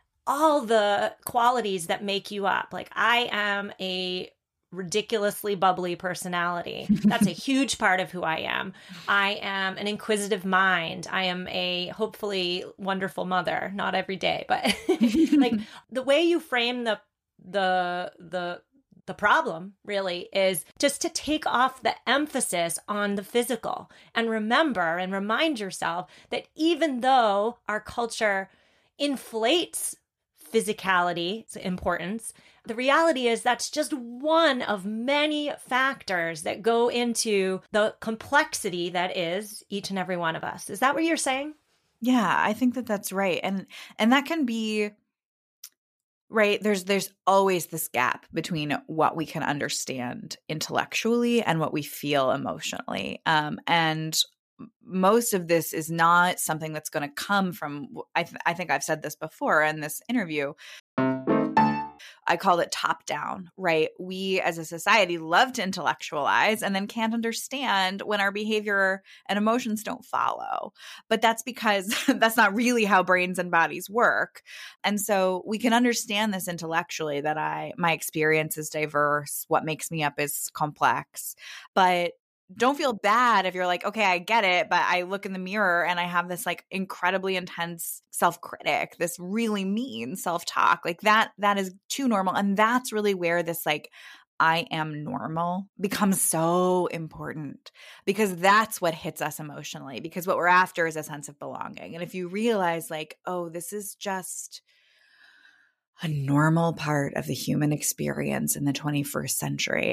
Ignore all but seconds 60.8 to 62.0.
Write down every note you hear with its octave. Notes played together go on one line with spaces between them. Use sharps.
C3
D#3 A3 C4 D#4
D2 A5